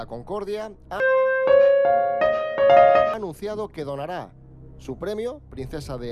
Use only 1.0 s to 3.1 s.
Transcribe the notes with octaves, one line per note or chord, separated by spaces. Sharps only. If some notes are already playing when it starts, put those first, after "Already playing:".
Already playing: C5
C#5
F5
D#5
C#5
F5
D#5
D#5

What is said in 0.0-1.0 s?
la Concordia, ha